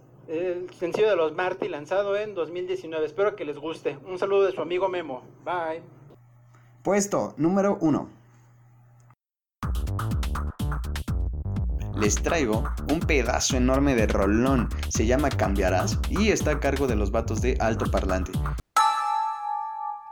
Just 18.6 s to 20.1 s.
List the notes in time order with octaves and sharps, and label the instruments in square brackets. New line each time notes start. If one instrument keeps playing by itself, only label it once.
[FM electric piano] G#5 A5 D6 [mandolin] E6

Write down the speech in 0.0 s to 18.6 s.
el sencillo de los Marty lanzado en 2019. Espero que les guste. Un saludo de su amigo Memo. Bye. Puesto número 1. Les traigo un pedazo enorme de rolón. Se llama Cambiarás y está a cargo de los vatos de Alto Parlante.